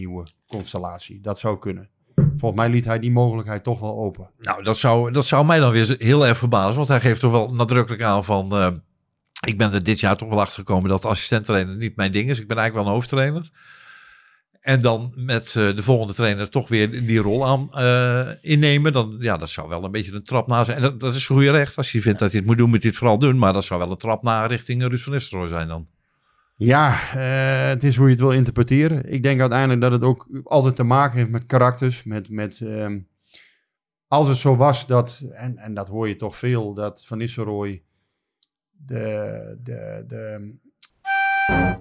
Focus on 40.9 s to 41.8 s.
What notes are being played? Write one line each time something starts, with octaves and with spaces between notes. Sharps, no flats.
G5
A1 F#2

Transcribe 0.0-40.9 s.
nieuwe constellatie. Dat zou kunnen. Volgens mij liet hij die mogelijkheid toch wel open. Nou, dat zou, dat zou mij dan weer heel erg verbazen. Want hij geeft toch wel nadrukkelijk aan van... eh, ik ben er dit jaar toch wel achter gekomen dat assistent-trainer niet mijn ding is. Ik ben eigenlijk wel een hoofdtrainer. En dan met eh, de volgende trainer toch weer die rol aan eh, innemen. Dan, ja, dat zou wel een beetje een trap na zijn. En dat, dat is goede recht. Als hij vindt dat hij het moet doen, moet hij het vooral doen. Maar dat zou wel een trap na richting Ruud van Nistelrooy zijn dan. Ja, eh, het is hoe je het wil interpreteren. Ik denk uiteindelijk dat het ook altijd te maken heeft met karakters. Met, met, ehm, als het zo was dat, en, en dat hoor je toch veel, dat Van Nistelrooy de, de, de,